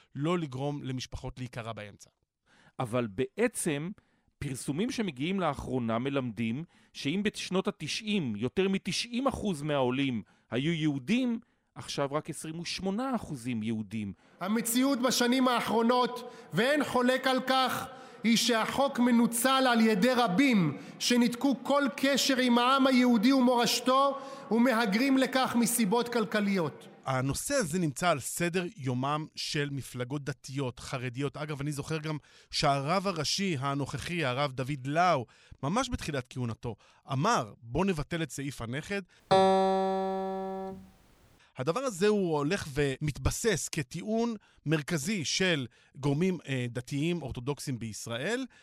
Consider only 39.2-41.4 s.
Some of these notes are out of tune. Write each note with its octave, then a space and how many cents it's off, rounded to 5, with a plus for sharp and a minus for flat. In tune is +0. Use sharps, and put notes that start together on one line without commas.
G3 -45